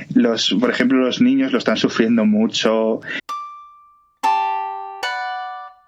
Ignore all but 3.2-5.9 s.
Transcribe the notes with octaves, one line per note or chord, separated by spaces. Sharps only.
D6
G4 A5 C6
D5 F#5 B5